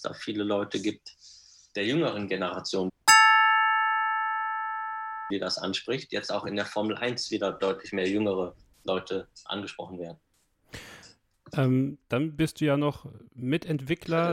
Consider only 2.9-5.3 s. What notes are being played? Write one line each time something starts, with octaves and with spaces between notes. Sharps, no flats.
A5 E6 G#6 A6 C#7 F7